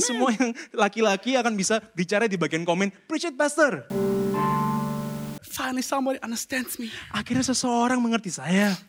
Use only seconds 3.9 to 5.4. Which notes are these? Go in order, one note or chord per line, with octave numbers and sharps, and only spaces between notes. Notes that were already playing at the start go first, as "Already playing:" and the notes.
Already playing: D2 C3 G3 A#3 D4
D2 D3 A3 D4 A5 C6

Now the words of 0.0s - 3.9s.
semua yang laki-laki akan bisa bicara di bagian komen, preach it pastor.